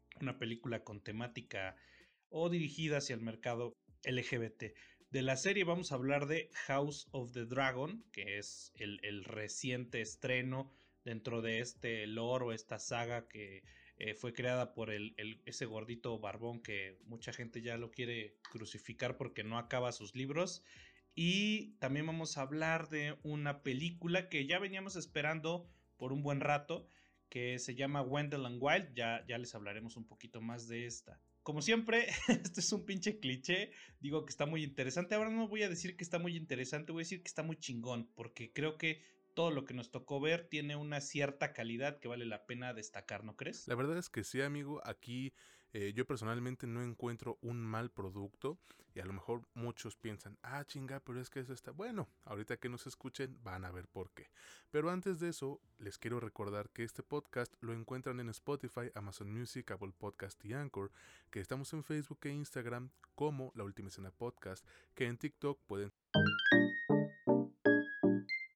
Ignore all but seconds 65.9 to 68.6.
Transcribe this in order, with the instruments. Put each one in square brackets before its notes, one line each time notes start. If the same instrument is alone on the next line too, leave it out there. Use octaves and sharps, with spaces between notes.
[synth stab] G2 D#3 G#3 G6
F6
G6
G#6
A#2 G3 D4 A#6
D3 G#3 D4
C3 G3 A#3 D4
A#2 G#3 D4 G#6
A#2 G3 D4
C7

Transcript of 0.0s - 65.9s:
una película con temática o dirigida hacia el mercado LGBT. De la serie vamos a hablar de House of the Dragon, que es el, reciente estreno dentro de este lore o esta saga que eh, fue creada por ese gordito barbón que mucha gente ya lo quiere crucificar porque no acaba sus libros. Y también vamos a hablar de una película que ya veníamos esperando por un buen rato, que se llama Wendell and Wild. Ya, ya les hablaremos un poquito más de esta. Como siempre, esto es un pinche cliché. Digo que está muy interesante. Ahora no voy a decir que está muy interesante, voy a decir que está muy chingón, porque creo que todo lo que nos tocó ver tiene una cierta calidad que vale la pena destacar, ¿no crees? La verdad es que sí, amigo. Aquí eh, yo personalmente no encuentro un mal producto y a lo mejor muchos piensan, ah, chinga, pero es que eso está bueno. Ahorita que nos escuchen van a ver por qué. Pero antes de eso, les quiero recordar que este podcast lo encuentran en Spotify, Amazon Music, Apple Podcast y Anchor, que estamos en Facebook e Instagram como La Última Escena Podcast, que en TikTok pueden